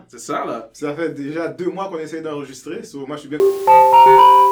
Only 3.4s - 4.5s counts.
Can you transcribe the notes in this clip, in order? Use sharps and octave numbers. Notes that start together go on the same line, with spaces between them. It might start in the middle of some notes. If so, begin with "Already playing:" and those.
Already playing: G4
C5 A5
A#5
G4
B5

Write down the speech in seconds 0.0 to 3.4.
C'est ça, là. Ça fait déjà deux mois qu'on essaie d'enregistrer. So, moi, je suis bien